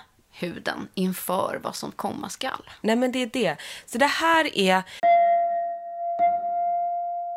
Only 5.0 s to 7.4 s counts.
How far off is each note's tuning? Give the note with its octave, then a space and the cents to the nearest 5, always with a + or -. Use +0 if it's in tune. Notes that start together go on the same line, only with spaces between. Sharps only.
F5 -30
F5 -5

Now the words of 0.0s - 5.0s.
huden inför vad som komma skall. Nej men det är det. Så det här är